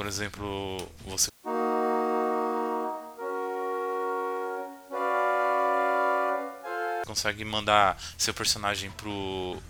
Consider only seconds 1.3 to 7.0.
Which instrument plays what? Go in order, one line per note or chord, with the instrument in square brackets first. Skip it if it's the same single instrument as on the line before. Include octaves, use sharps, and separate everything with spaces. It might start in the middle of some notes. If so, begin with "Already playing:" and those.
[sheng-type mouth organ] A#3 D#4 F#4
C#4 F#4 A#4
C#4 F#4 B4 D5 F5
F4 A4 C5 F5 G#5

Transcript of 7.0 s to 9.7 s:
consegue mandar seu personagem pro